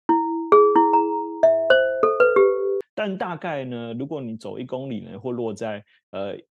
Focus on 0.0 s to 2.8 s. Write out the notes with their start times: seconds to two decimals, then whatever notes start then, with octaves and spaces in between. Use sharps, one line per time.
0.09 E4
0.52 G#4
0.76 E4
0.93 A#5
1.43 E5
1.70 C5
2.03 A4
2.20 B4
2.36 G4